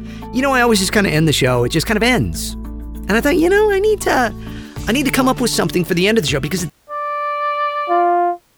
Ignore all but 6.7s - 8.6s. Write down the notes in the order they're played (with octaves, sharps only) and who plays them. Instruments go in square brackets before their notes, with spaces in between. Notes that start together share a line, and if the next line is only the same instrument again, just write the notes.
[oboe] D5
[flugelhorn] F4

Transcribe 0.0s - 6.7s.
you know, I always just kind of end the show. It just kind of ends, and I thought, you know, I need to. I need to come up with something for the end of the show because at